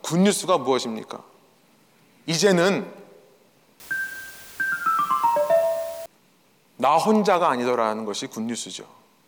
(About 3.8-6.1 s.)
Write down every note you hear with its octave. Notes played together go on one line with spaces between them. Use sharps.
G6
G6
F6
E6
D6
C6
A#5
D5
E5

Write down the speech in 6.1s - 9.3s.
나 혼자가 아니더라는 것이 굿뉴스죠.